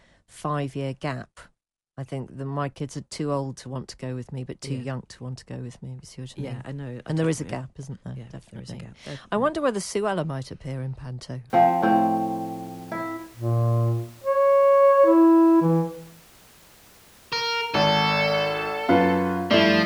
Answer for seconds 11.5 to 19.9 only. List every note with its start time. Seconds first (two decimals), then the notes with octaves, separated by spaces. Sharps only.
11.53 F3 C4
11.82 A2 C4
12.92 E4
13.35 A#2
14.24 C#5
15.06 E4
15.61 E3
17.32 A#4
17.74 G#1 A4
18.89 F#2 F4 B4
19.51 G2 F3 A3 E4 D5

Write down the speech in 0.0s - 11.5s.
five year gap. I think that my kids are too old to want to go with me, but too Yeah. young to want to go with me. You see I yeah, I know. And there is a gap, isn't there? Yeah, Definitely. there is a gap. I wonder whether Suella might appear in Panto.